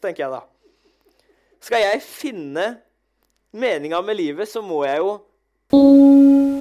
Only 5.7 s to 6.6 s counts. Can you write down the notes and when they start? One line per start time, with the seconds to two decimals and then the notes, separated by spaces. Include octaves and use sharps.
5.73 C#4